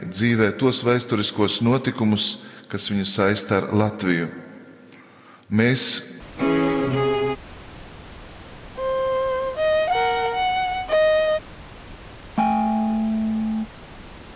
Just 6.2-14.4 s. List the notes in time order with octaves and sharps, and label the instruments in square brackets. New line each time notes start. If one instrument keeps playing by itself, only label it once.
[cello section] E3 C#4 G#4
C3 G#4
[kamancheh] C5
D#5
A#4 F#5
F#5
D#5
[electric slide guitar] A3 G5 G#5